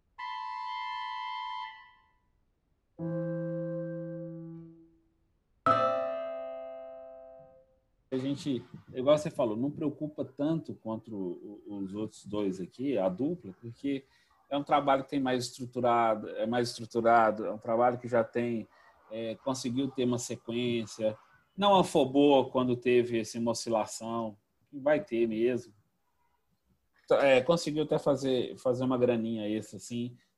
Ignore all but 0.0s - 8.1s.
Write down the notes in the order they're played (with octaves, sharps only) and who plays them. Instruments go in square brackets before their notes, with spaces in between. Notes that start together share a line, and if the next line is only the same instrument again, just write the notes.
[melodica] A5 B5 C6
[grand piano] E3 [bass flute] C5
[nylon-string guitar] C4 D5 [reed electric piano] E5 D#6 [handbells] E6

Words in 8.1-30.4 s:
E a gente, igual você falou, não preocupa tanto quanto os outros dois aqui, a dupla, porque é um trabalho que tem mais estruturado, é mais estruturado, é um trabalho que já tem é, conseguiu ter uma sequência, não afobou quando teve assim, uma oscilação, vai ter mesmo. é, conseguiu até fazer, fazer uma graninha extra, assim.